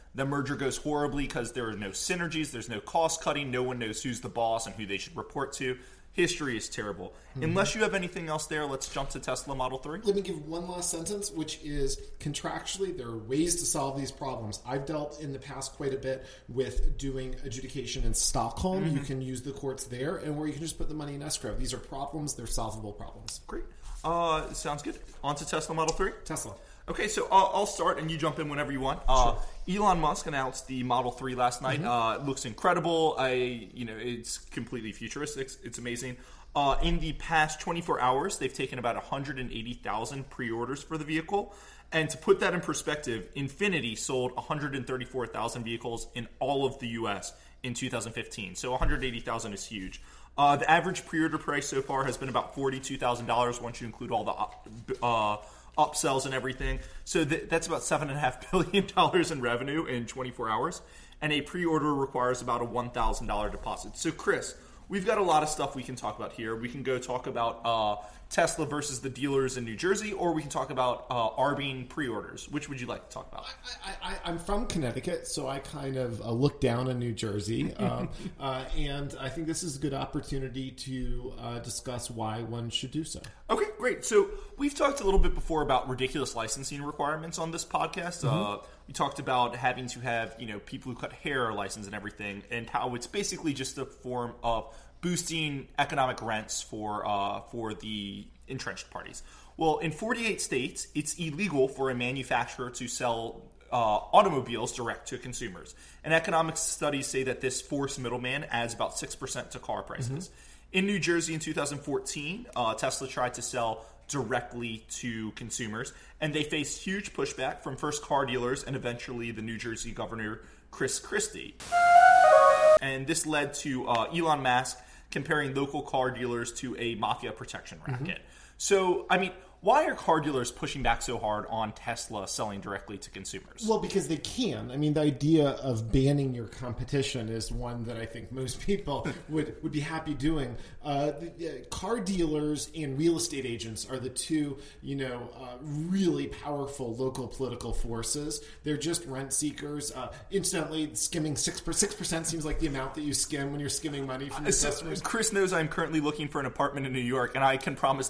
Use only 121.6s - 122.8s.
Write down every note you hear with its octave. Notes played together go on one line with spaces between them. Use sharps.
F5
F#5
F#5
D#5
C#5
D#5